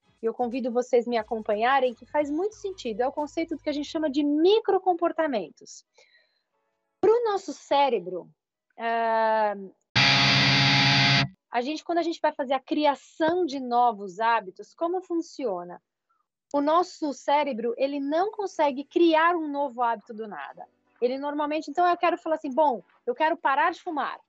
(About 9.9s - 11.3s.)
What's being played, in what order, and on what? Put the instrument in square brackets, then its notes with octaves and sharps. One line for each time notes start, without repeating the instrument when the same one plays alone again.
[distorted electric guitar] C2 C#3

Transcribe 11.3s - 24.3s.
a gente, quando a gente vai fazer a criação de novos hábitos, como funciona? O nosso cérebro, ele não consegue criar um novo hábito do nada. Ele normalmente, então eu quero falar assim, bom, eu quero parar de fumar.